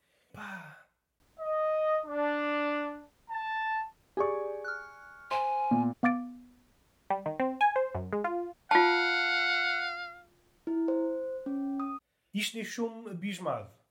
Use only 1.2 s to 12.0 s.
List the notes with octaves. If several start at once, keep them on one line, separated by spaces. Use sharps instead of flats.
D#5
D4
A5
G4 G#4 D5 G#5 C#6
F6 F#6
C5 G#5 C6
A#2 B3
B3 F5 D6 A6 D7
G3
D#3
C4
G#5
C5
F#2
G#3
F4
F4 F5 F#5 A5
E4
C5
C#4
D#6